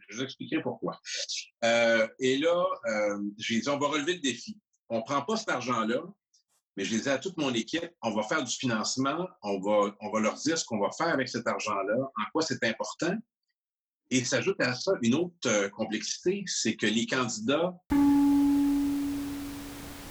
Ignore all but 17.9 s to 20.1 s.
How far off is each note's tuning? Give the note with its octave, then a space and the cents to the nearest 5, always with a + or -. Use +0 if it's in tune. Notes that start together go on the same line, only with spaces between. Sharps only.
C#4 +35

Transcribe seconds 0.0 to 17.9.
Je vous expliquerai pourquoi. Euh, et là, euh, j'ai dit, on va relever le défi. On ne prend pas cet argent-là, mais je disais à toute mon équipe, on va faire du financement, on va, on va leur dire ce qu'on va faire avec cet argent-là, en quoi c'est important. Et s'ajoute à ça une autre euh, complexité, c'est que les candidats